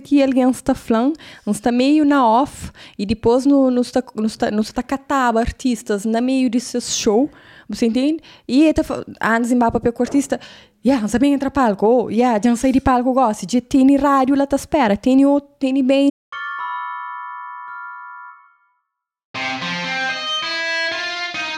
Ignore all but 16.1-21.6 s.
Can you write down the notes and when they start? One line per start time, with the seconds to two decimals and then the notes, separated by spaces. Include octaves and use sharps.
16.32 C#6 D6 F6 A6 C#7 G7
16.59 B5 E6
17.68 F6
19.36 C3
19.62 F3
19.84 C4
20.09 D#5
20.43 E4
20.92 F4
21.35 D#4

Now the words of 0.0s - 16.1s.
que alguém está falando, está meio na off e depois no no está no está no está catava artistas na meio desses show, você entende? E eta antes em papel com artista, ja, han sabem entrar palco, oh, ja, já sair de palco gosta, já tem rádio lá tá espera, tem o tem bem